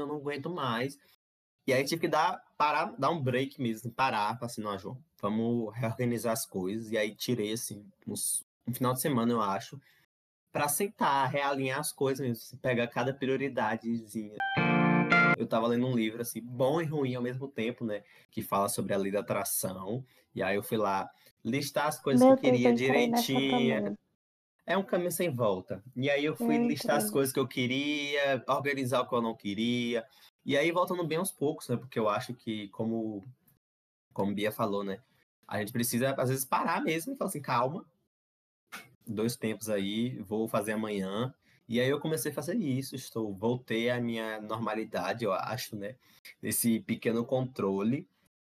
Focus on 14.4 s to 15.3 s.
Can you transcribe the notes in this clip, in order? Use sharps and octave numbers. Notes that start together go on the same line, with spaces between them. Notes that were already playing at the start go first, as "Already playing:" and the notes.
Already playing: G5
D3 F3 A#3
D3 F3 A#3 F5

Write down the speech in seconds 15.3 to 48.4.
Eu estava lendo um livro assim, bom e ruim ao mesmo tempo, né, que fala sobre a lei da atração. E aí eu fui lá listar as coisas Meu que eu queria direitinho. É um caminho sem volta. E aí eu fui listar as coisas que eu queria, organizar o que eu não queria. E aí voltando bem aos poucos, né? Porque eu acho que, como, como Bia falou, né? A gente precisa, às vezes, parar mesmo e falar assim, calma. Dois tempos aí, vou fazer amanhã. E aí eu comecei a fazer isso, estou, voltei à minha normalidade, eu acho, né? Nesse pequeno controle.